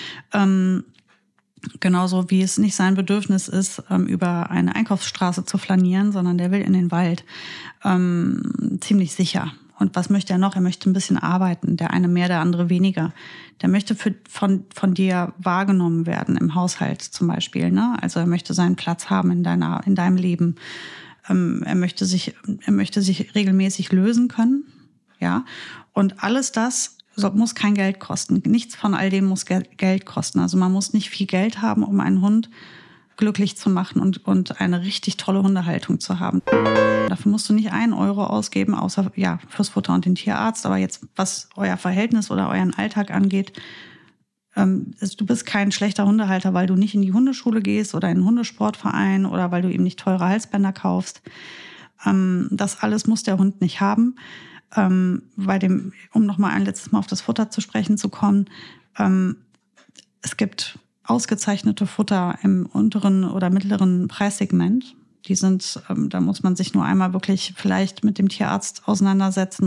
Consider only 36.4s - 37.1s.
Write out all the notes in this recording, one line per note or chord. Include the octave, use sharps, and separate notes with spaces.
C5
A2 A#4
C#5
C5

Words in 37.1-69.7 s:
Dafür musst du nicht einen Euro ausgeben, außer ja fürs Futter und den Tierarzt. Aber jetzt, was euer Verhältnis oder euren Alltag angeht, ähm, du bist kein schlechter Hundehalter, weil du nicht in die Hundeschule gehst oder in einen Hundesportverein oder weil du ihm nicht teure Halsbänder kaufst. Ähm, das alles muss der Hund nicht haben. ähm, bei dem, um nochmal ein letztes Mal auf das Futter zu sprechen zu kommen, ähm, es gibt ausgezeichnete Futter im unteren oder mittleren Preissegment. Die sind, ähm, da muss man sich nur einmal wirklich vielleicht mit dem Tierarzt auseinandersetzen